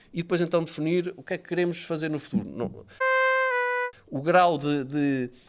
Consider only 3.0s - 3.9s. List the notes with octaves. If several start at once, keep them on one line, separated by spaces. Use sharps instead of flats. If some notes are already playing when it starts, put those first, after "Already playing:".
Already playing: C5
B4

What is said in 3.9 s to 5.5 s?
O grau de, de